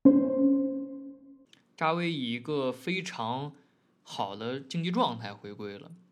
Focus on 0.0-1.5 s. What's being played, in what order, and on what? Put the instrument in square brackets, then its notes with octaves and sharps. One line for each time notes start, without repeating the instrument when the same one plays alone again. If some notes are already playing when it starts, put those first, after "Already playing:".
[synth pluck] C#4 C5